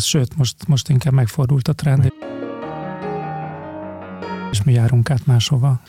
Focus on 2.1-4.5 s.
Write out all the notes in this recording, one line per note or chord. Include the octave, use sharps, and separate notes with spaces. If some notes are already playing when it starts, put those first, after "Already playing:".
Already playing: D#4
A#2 C#4
A#3
D#2 D#4
F#3
D#2 G#4
D#2
F#1
D#4
F#2
F#2
F#3 A#4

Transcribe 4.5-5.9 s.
és mi járunk át máshova.